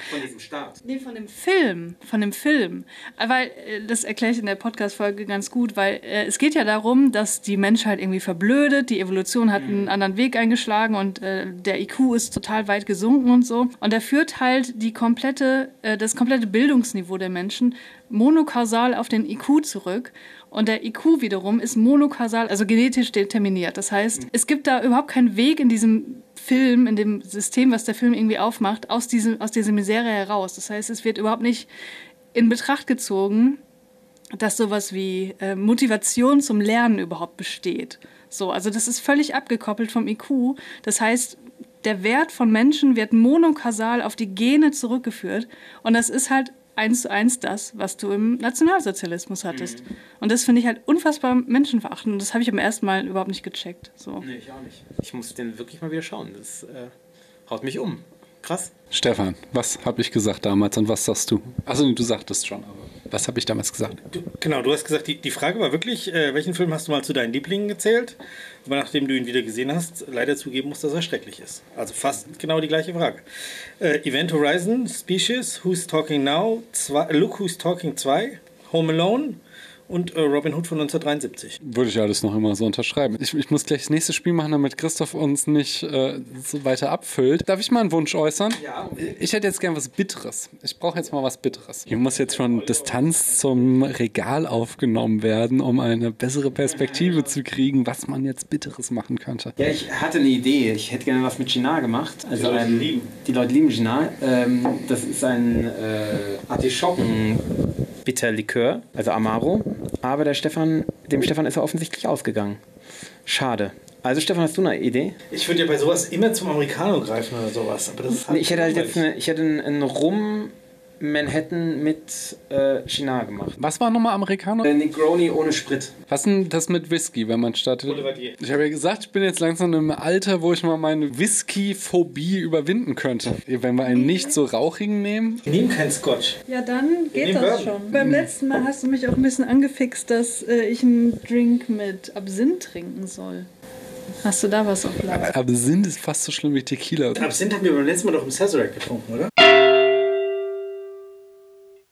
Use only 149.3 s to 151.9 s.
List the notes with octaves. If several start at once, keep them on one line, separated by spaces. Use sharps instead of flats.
G4 E5 F5